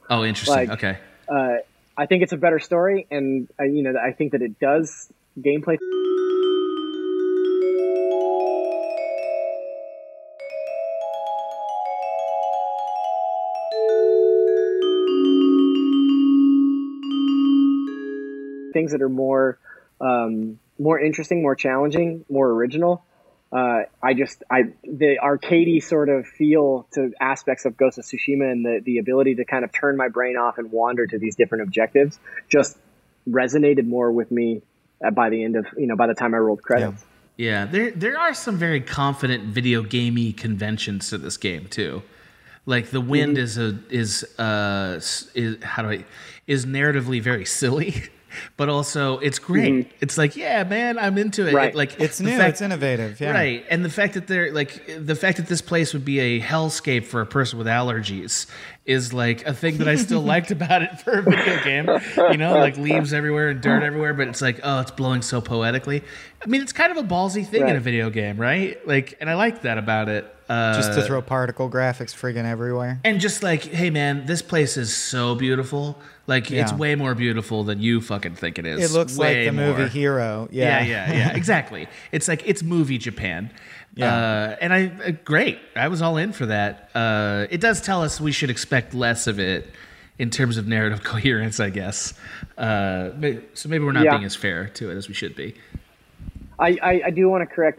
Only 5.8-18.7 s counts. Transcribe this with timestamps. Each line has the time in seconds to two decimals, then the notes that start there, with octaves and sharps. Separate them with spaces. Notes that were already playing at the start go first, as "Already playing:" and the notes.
Already playing: F#4
5.92 D#4
6.05 E4
6.17 F#4
6.30 E4
6.43 D#4
6.77 D#4
6.94 F#4
7.19 F#4
7.37 F#4
7.45 E4
7.62 C#5
7.79 E5
7.96 E5
8.11 G#5
8.21 F#5
8.40 D#5
8.47 E5
8.65 E5
8.72 D#5
8.83 E5
8.90 D#5
8.97 C#5
9.18 E5
9.23 D#5
10.40 C#5
10.50 D#5
10.67 E5
11.01 G#5
11.14 G#5
11.27 G#5
11.39 G#5
11.51 G#5
11.69 F#5
11.85 C#5
12.03 E5
12.19 G#5
12.28 F#5
12.43 F#5
12.53 G#5
12.79 G#5
12.88 F#5
12.96 E5
13.04 F#5
13.55 E5
13.72 A4
13.89 F#4
14.48 G#4
14.57 F#4
14.82 D#4
15.07 C#4
15.25 D#4
15.42 C#4
15.59 D#4
15.75 C#4
15.93 D#4
16.09 C#4
17.03 C#4
17.11 D#4
17.28 C#4
17.45 D#4
17.87 G#4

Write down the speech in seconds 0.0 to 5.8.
oh, interesting. Like, okay. Uh, I think it's a better story, and you know I think that it does gameplay